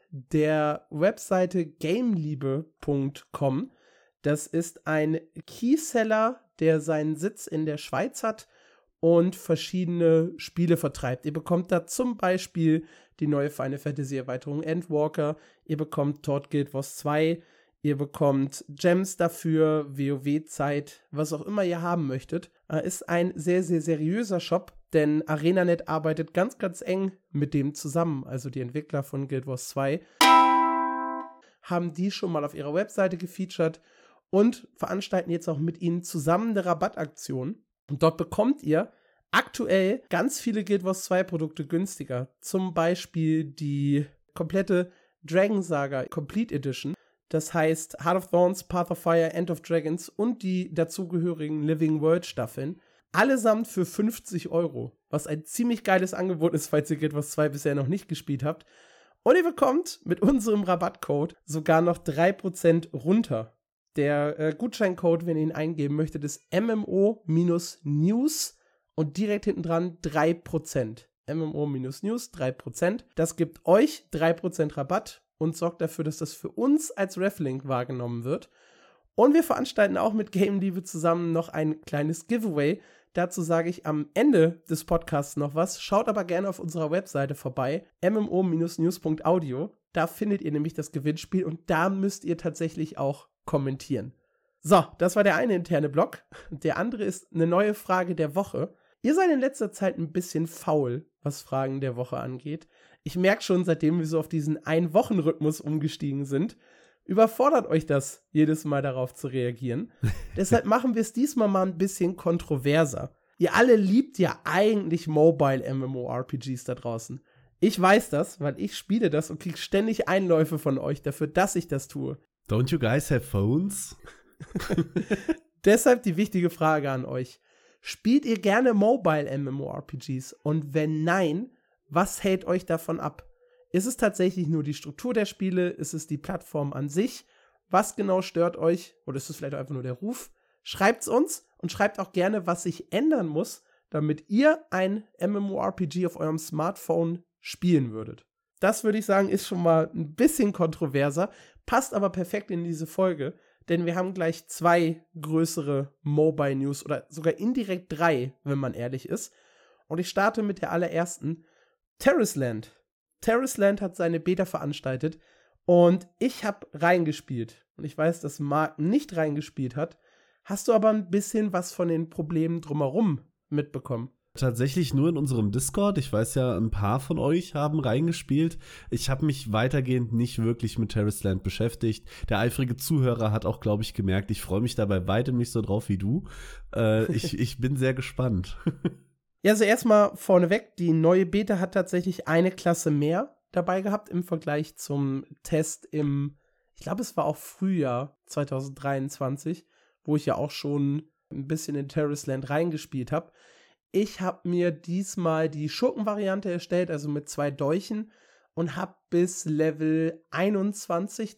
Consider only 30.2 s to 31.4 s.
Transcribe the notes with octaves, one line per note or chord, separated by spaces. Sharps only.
C4 E4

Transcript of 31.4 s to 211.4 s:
haben die schon mal auf ihrer Webseite gefeatured und veranstalten jetzt auch mit ihnen zusammen eine Rabattaktion. Und dort bekommt ihr aktuell ganz viele Guild Wars 2 Produkte günstiger. Zum Beispiel die komplette Dragon Saga Complete Edition. Das heißt Heart of Thorns, Path of Fire, End of Dragons und die dazugehörigen Living World Staffeln. Allesamt für 50 Euro. Was ein ziemlich geiles Angebot ist, falls ihr Guild Wars 2 bisher noch nicht gespielt habt. Und ihr bekommt mit unserem Rabattcode sogar noch 3% runter. Der äh, Gutscheincode, wenn ihr ihn eingeben möchtet, ist MMO-News und direkt hinten dran 3%. MMO-News 3%. Das gibt euch 3% Rabatt und sorgt dafür, dass das für uns als Reflink wahrgenommen wird. Und wir veranstalten auch mit Game Liebe zusammen noch ein kleines Giveaway. Dazu sage ich am Ende des Podcasts noch was. Schaut aber gerne auf unserer Webseite vorbei, mmo-news.audio. Da findet ihr nämlich das Gewinnspiel und da müsst ihr tatsächlich auch kommentieren. So, das war der eine interne Blog. Der andere ist eine neue Frage der Woche. Ihr seid in letzter Zeit ein bisschen faul, was Fragen der Woche angeht. Ich merke schon, seitdem wir so auf diesen Ein-Wochen-Rhythmus umgestiegen sind, überfordert euch das, jedes Mal darauf zu reagieren. Deshalb machen wir es diesmal mal ein bisschen kontroverser. Ihr alle liebt ja eigentlich Mobile MMORPGs da draußen. Ich weiß das, weil ich spiele das und krieg ständig Einläufe von euch dafür, dass ich das tue. Don't you guys have phones? Deshalb die wichtige Frage an euch. Spielt ihr gerne Mobile MMORPGs? Und wenn nein, was hält euch davon ab? Ist es tatsächlich nur die Struktur der Spiele? Ist es die Plattform an sich? Was genau stört euch? Oder ist es vielleicht einfach nur der Ruf? Schreibt's uns und schreibt auch gerne, was sich ändern muss, damit ihr ein MMORPG auf eurem Smartphone spielen würdet. Das würde ich sagen, ist schon mal ein bisschen kontroverser, passt aber perfekt in diese Folge, denn wir haben gleich zwei größere Mobile News oder sogar indirekt drei, wenn man ehrlich ist. Und ich starte mit der allerersten. Terraceland. Terraceland hat seine Beta veranstaltet und ich habe reingespielt. Und ich weiß, dass Mark nicht reingespielt hat. Hast du aber ein bisschen was von den Problemen drumherum mitbekommen? Tatsächlich nur in unserem Discord. Ich weiß ja, ein paar von euch haben reingespielt. Ich habe mich weitergehend nicht wirklich mit Terrace Land beschäftigt. Der eifrige Zuhörer hat auch, glaube ich, gemerkt, ich freue mich dabei weitem nicht so drauf wie du. Äh, ich, ich bin sehr gespannt. ja, also erstmal vorneweg, die neue Beta hat tatsächlich eine Klasse mehr dabei gehabt im Vergleich zum Test im, ich glaube, es war auch Frühjahr 2023, wo ich ja auch schon ein bisschen in Terrace Land reingespielt habe. Ich habe mir diesmal die Schurkenvariante erstellt, also mit zwei Dolchen und habe bis Level 21,